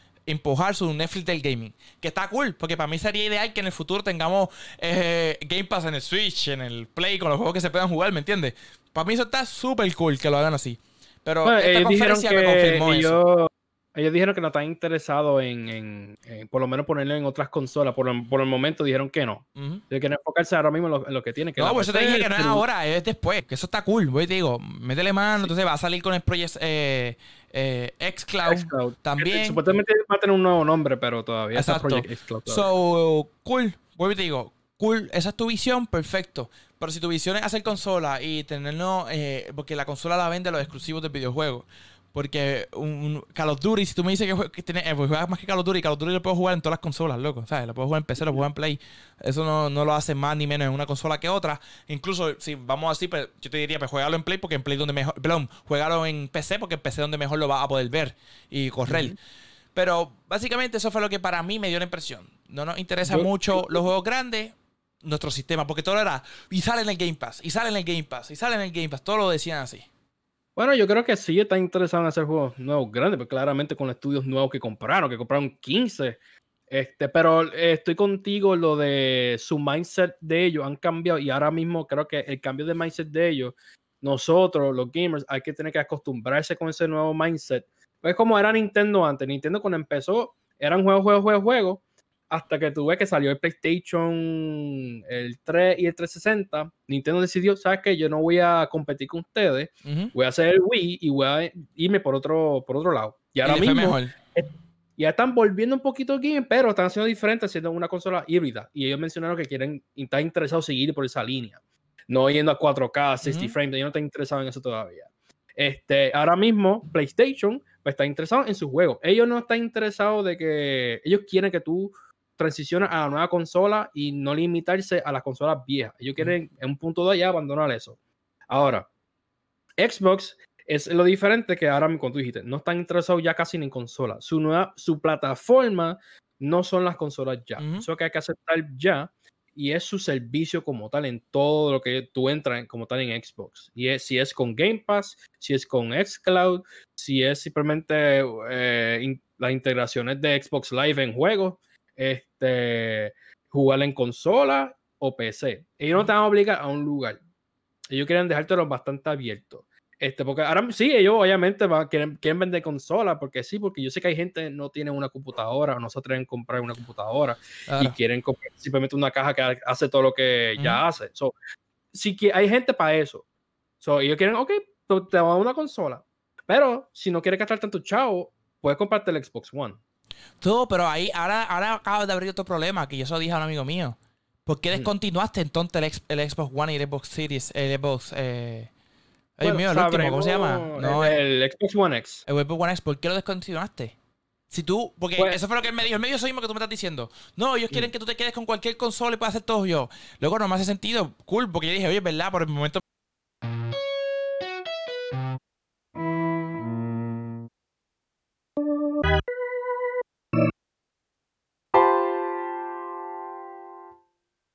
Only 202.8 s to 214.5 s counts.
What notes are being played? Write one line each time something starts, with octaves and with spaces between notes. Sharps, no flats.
A#2
C#5
F#4
E5
B4
C3
E3 E4
A#2
D4
D#2 G4 D#5 B5 F#6 G#6
B4
A#2 E3 D#4 C#5 D5 E6
F4 G4 C5 A5 B5 C6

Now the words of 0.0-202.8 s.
empujar su Netflix del gaming. Que está cool, porque para mí sería ideal que en el futuro tengamos eh, Game Pass en el Switch, en el Play, con los juegos que se puedan jugar, ¿me entiendes? Para mí eso está súper cool que lo hagan así. Pero esta conferencia me confirmó eso. Ellos dijeron que no están interesados en, por lo menos ponerlo en otras consolas. Por, el momento dijeron que no. De que no enfocarse ahora mismo en lo, que tienen. Que no, pues eso te dije que no es ahora, es después. Que eso está cool. Voy te digo, métele mano. Entonces va a salir con el Project eh, eh, Xcloud, también. Supuestamente va a tener un nuevo nombre, pero todavía Exacto. Project Xcloud. So, cool. Voy te digo, cool. Esa es tu visión, perfecto. Pero si tu visión es hacer consola y tenerlo, eh, porque la consola la vende los exclusivos del videojuego. Porque un, Call of Duty, si tú me dices que, tiene, eh, pues juegas más que Call of Duty, Call of Duty lo puedo jugar en todas las consolas, loco. ¿Sabes? Lo puedo jugar en PC, lo puedo jugar en Play. Eso no, no, lo hace más ni menos en una consola que otra. Incluso, si vamos así, pues, yo te diría, pues juegalo en Play porque en Play donde mejor. Perdón, juegalo en PC porque en PC es donde mejor lo vas a poder ver y correr. Pero básicamente eso fue lo que para mí me dio la impresión. No nos interesa mucho los juegos grandes, nuestro sistema, porque todo era. Y sale en el Game Pass, y sale en el Game Pass, y sale en el Game Pass. Todo lo decían así. Bueno, yo creo que sí está interesado en hacer juegos nuevos grandes, pero claramente con estudios nuevos que compraron, que compraron 15. Este, pero eh, estoy contigo, lo de su mindset de ellos han cambiado y ahora mismo creo que el cambio de mindset de ellos, nosotros, los gamers, hay que tener que acostumbrarse con ese nuevo mindset. Es como era Nintendo antes. Nintendo cuando empezó eran juegos, juegos, juegos, juegos, hasta que tuve que salió el PlayStation el 3 y el 360. Nintendo decidió, ¿sabes qué? Yo no voy a competir con ustedes, voy a hacer el Wii y voy a irme por otro, por otro lado. Y ahora mismo ya están volviendo un poquito aquí, pero están haciendo diferente, haciendo una consola híbrida. Y ellos mencionaron que quieren, están interesados en seguir por esa línea. No yendo a 4K, 60 frames, ellos no están interesados en eso todavía. Este, ahora mismo, PlayStation pues, está interesado en sus juegos. Ellos no están interesados de que. Ellos quieren que tú transiciones a la nueva consola y no limitarse a las consolas viejas. Ellos quieren, en un punto de allá, abandonar eso. Ahora, Xbox es lo diferente que ahora, como tú dijiste, no están interesados ya casi ni en consola. Su, nueva, su plataforma no son las consolas ya. Eso que hay que aceptar ya. Y es su servicio como tal en todo lo que tú entras como tal en Xbox. Y es, si es con Game Pass, si es con Xcloud, si es simplemente eh, las integraciones de Xbox Live en juegos, este, jugar en consola o PC. Ellos no te van a obligar a un lugar. Ellos quieren dejártelo bastante abierto. Este, porque ahora sí, ellos obviamente quieren, vender consolas, porque sí, porque yo sé que hay gente que no tiene una computadora no se atreven a comprar una computadora y quieren comprar simplemente una caja que hace todo lo que ya hace. So, sí que hay gente para eso. So, ellos quieren, ok, te vamos a una consola. Pero si no quieres gastar tanto chavo, puedes comprarte el Xbox One. Todo, pero ahí, ahora, ahora acabas de abrir otro problema que yo eso dije a un amigo mío. ¿Por qué descontinuaste entonces el, Xbox One y el Xbox Series, el Xbox, eh, Ay, mío, el último, ¿cómo se llama? No, el, Xbox One X. El Xbox One X, ¿por qué lo descontinuaste? Si tú, porque pues eso fue lo que él me dijo, el medio soy mismo que tú me estás diciendo. No, ellos quieren mm. que tú te quedes con cualquier consola y puedas hacer todo yo. Luego no me hace sentido, cool, porque yo dije, oye, es verdad, por el momento